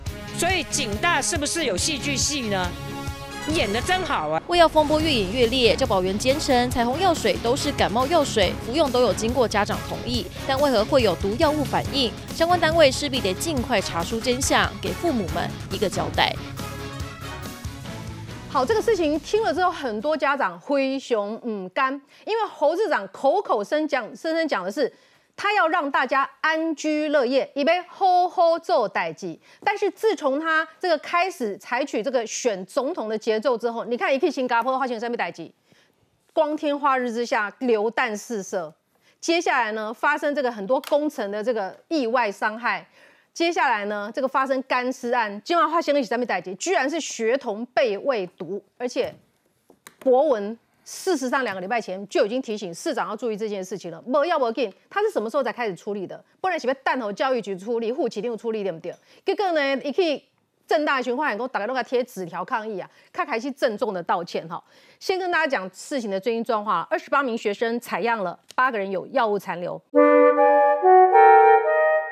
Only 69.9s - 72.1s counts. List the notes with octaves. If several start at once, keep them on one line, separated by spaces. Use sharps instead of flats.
D4 B4
D5 G#5
F#4
A4 A#4 C#5 G5
D#5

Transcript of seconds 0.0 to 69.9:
所以警大是不是有戏剧系呢？演的真好啊！胃药风波越演越烈，教保员坚称彩虹药水都是感冒药水，服用都有经过家长同意，但为何会有毒药物反应？相关单位势必得尽快查出真相，给父母们一个交代。好，这个事情听了之后，很多家长灰熊嗯干，因为侯市长口口声讲，声声讲的是他要让大家安居乐业，以为吼吼做代际。但是自从他这个开始采取这个选总统的节奏之后，你看一去新加坡花钱三倍代际，光天化日之下流弹四射，接下来呢发生这个很多工程的这个意外伤害。接下来呢，这个发生干尸案，今晚发生了起上面代结，居然是学童被喂毒，而且博文事实上两个礼拜前就已经提醒市长要注意这件事情了。不要不紧，他是什么时候才开始处理的？不然是被弹头教育局处理，户籍定处理对不对？结果呢，一去正大循环给我打开都给贴纸条抗议啊，他开始郑重的道歉哈。先跟大家讲事情的最新状况，二十八名学生采样了，八个人有药物残留。